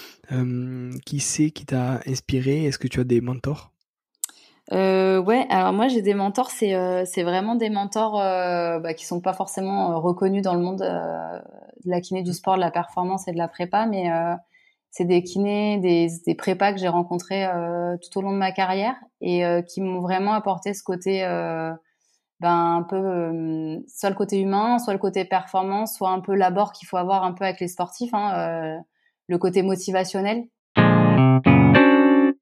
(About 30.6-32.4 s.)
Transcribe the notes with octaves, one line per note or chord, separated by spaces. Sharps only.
A#2 D3 F3 G#3
C3
F#2 A#2 C#3 B3
C#4 D4 F#4 A4 C5 D5